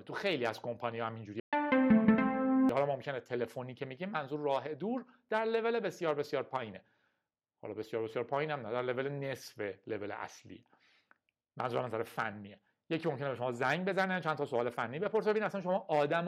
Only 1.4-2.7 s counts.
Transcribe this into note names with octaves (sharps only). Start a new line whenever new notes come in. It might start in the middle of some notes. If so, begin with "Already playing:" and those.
D4
C4
A3
A3
C4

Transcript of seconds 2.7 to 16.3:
حالا ممکنه تلفنی که میگیم منظور راه دور در لول بسیار بسیار پایینه. حالا بسیار بسیار پایین هم نه در لول نصف لول اصلی. منظور از نظر فنیه. یکی ممکنه به شما زنگ بزنه چند تا سوال فنی بپرسه ببین اصلا شما آدم